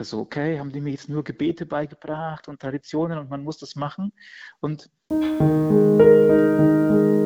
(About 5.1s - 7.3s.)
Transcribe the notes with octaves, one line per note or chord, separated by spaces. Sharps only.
D#4
D#3
G#3
A#4
D#4
D#3
G#3